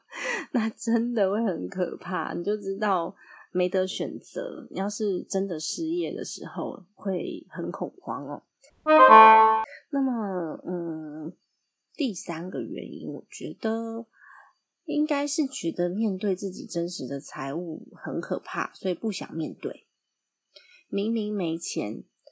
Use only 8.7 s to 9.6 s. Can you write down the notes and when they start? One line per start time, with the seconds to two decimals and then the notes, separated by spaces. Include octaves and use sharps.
8.88 D#4
8.99 C5
9.09 A3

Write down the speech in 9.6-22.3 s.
那么，嗯，第三个原因，我觉得应该是觉得面对自己真实的财务很可怕，所以不想面对。明明没钱，